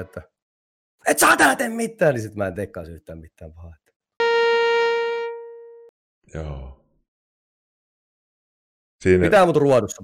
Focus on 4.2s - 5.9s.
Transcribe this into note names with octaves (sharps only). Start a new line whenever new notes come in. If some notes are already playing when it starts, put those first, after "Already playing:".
Already playing: A#4